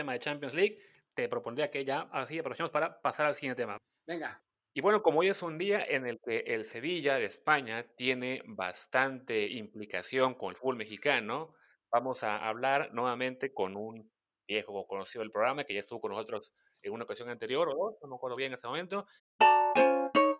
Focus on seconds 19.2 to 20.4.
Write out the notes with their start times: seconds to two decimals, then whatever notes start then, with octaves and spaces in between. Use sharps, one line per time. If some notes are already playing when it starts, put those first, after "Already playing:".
19.40 F#4 D5 A5 A#5
19.75 C#4 F4 C5 G#5
20.15 D#4 C#5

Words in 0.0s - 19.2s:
tema de Champions League, te propondría que ya así aprovechemos para pasar al siguiente tema. Venga. Y bueno, como hoy es un día en el que el Sevilla de España tiene bastante implicación con el fútbol mexicano, vamos a hablar nuevamente con un viejo conocido del programa que ya estuvo con nosotros en una ocasión anterior o dos, no me acuerdo bien en este momento.